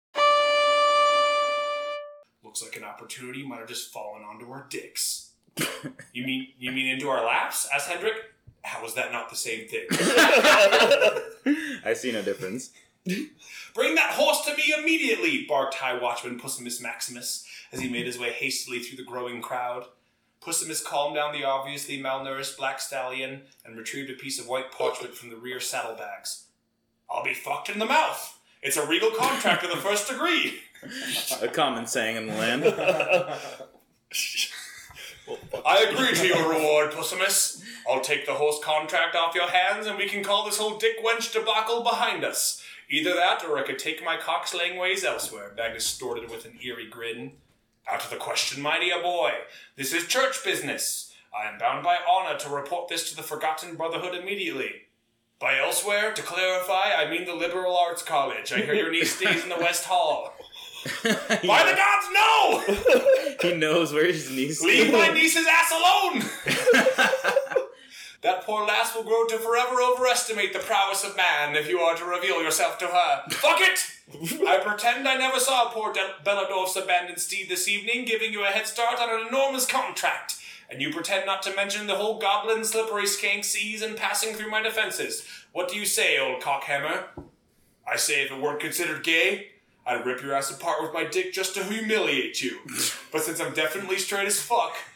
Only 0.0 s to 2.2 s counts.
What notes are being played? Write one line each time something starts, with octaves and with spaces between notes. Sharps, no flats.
D5 D6